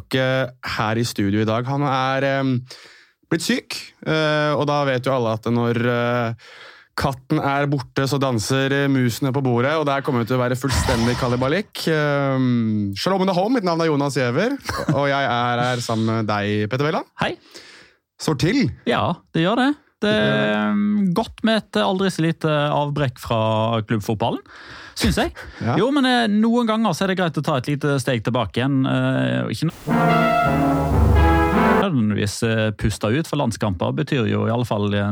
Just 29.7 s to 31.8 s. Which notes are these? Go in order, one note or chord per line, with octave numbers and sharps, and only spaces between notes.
D3 E3 F3 A#3
E5 F5
D#2 C#3
D2 G2
E3 E4 G#4
F3 G3 A3 B3